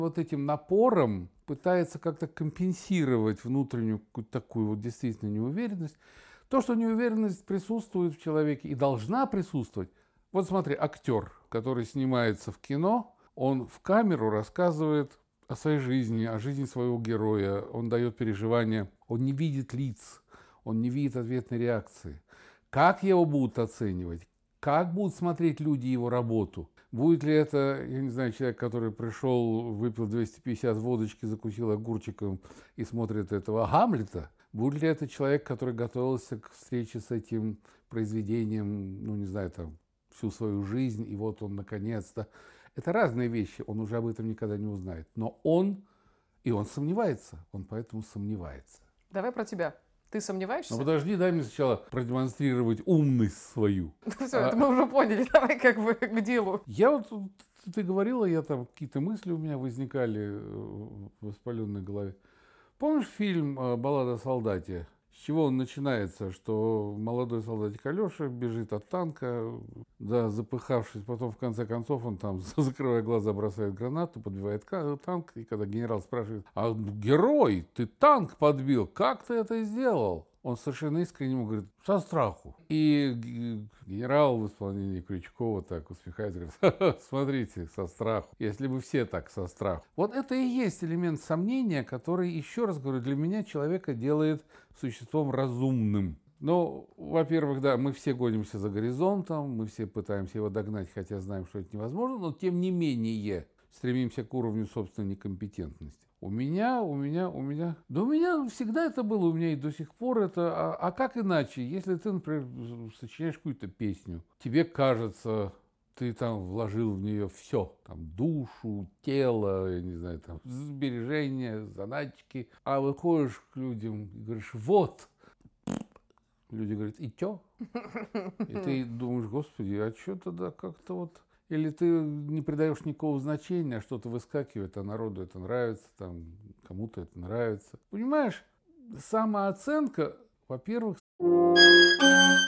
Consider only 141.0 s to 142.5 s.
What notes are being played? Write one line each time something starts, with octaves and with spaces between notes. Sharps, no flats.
G2 F3 F4
G#6
F#3 C#4 G6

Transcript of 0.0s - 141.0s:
вот этим напором пытается как-то компенсировать внутреннюю такую вот действительно неуверенность. То, что неуверенность присутствует в человеке и должна присутствовать. Вот смотри, актер, который снимается в кино, он в камеру рассказывает о своей жизни, о жизни своего героя, он дает переживания, он не видит лиц, он не видит ответной реакции. Как его будут оценивать? Как будут смотреть люди его работу? Будет ли это, я не знаю, человек, который пришел, выпил 250 водочки, закусил огурчиком и смотрит этого Гамлета? Будет ли это человек, который готовился к встрече с этим произведением, ну, не знаю, там, всю свою жизнь, и вот он наконец-то... Это разные вещи, он уже об этом никогда не узнает. Но он, и он сомневается, он поэтому сомневается. Давай про тебя. Ты сомневаешься? Ну подожди, дай мне сначала продемонстрировать умность свою. Ну все, это мы уже поняли, давай как бы к делу. Я вот, ты говорила, я там, какие-то мысли у меня возникали э, в воспаленной голове. Помнишь фильм э, «Баллада о солдате»? Чего он начинается, что молодой солдатик Алеша бежит от танка, да, запыхавшись, потом в конце концов он там, закрывая глаза, бросает гранату, подбивает танк, и когда генерал спрашивает, а герой, ты танк подбил, как ты это сделал? Он совершенно искренне ему говорит, со страху. И генерал в исполнении Крючкова так усмехается, говорит, смотрите, со страху. Если бы все так со страху. Вот это и есть элемент сомнения, который, еще раз говорю, для меня человека делает существом разумным. Ну, во-первых, да, мы все гонимся за горизонтом, мы все пытаемся его догнать, хотя знаем, что это невозможно, но тем не менее стремимся к уровню собственной некомпетентности. У меня, у меня, у меня, да у меня всегда это было, у меня и до сих пор это, а, а как иначе, если ты, например, сочиняешь какую-то песню, тебе кажется, ты там вложил в нее все, там душу, тело, я не знаю, там сбережения, заначки, а выходишь к людям и говоришь, вот, люди говорят, и чё? И ты думаешь, господи, а что тогда как-то вот или ты не придаешь никакого значения, а что-то выскакивает, а народу это нравится, там, кому-то это нравится. Понимаешь, самооценка, во-первых,